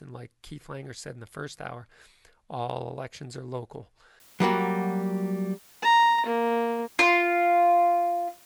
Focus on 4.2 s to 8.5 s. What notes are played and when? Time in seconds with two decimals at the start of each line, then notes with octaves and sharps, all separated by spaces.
4.40 F#3 G3 A#3 F#4
5.82 A#5
6.26 A#3
6.99 F4